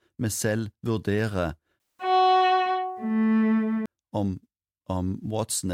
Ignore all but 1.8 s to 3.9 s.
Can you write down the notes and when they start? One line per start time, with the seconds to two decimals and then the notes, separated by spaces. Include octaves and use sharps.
2.02 F#4
3.00 A3